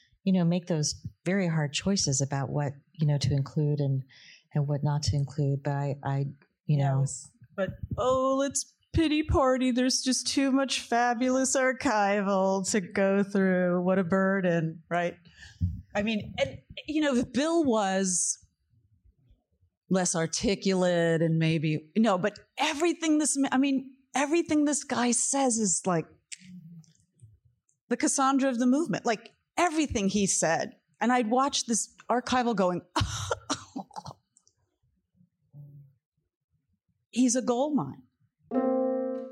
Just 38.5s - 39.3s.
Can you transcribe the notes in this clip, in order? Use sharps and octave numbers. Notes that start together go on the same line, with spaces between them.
A#3 C4